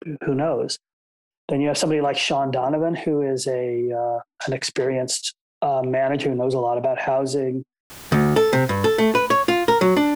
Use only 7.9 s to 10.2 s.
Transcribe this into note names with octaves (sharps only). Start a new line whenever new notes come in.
D2
A4
C3
G2
A4
A3
B4
C#5
F4
A#4
F#3
D4